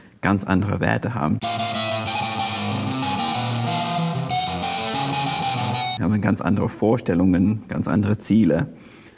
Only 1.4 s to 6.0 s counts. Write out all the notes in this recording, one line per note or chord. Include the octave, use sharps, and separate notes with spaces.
A2 F5
A2 F5
A2 E5
A2
A2 G5
G#5
A2 G5
G#2 G5
G#2
C3
C3
G2 G#5
A#3 G5
A#2 F#5
A#3
E3 F5
E3
E3
C3
F2 F#5
F2
A3 G5
A3
C#3 G#5
F2 G#5
E2 G5
B2 G5
G#2 F#5
F#5